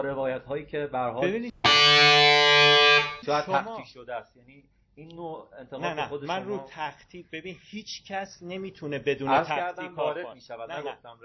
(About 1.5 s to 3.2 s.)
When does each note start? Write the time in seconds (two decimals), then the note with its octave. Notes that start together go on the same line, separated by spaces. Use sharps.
1.65 A4 D5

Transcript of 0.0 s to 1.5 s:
روایت هایی که به حال